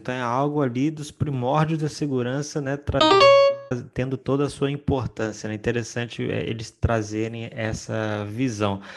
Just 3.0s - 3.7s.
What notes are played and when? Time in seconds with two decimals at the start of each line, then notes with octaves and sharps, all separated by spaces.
3.01 D#4
3.11 G4
3.21 C#5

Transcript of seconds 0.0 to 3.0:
Então, é algo ali dos primórdios da segurança, né?